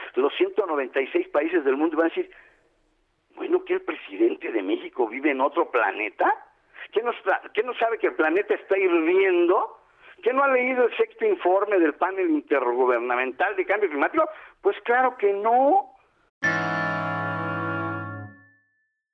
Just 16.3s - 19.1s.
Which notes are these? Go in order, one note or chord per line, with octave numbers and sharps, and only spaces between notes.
G#2 E3 C#4 A6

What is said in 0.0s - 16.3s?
los 196 países del mundo y van a decir, bueno, que el presidente de México vive en otro planeta. ¿Qué no, ¿Qué no sabe que el planeta está hirviendo? ¿Qué no ha leído el sexto informe del panel intergubernamental de cambio climático? Pues claro que no.